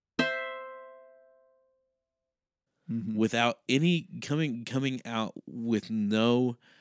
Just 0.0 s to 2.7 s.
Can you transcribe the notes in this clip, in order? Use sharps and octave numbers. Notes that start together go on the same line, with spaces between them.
C5 E5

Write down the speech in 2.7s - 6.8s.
Mm-hmm. without any coming coming out with no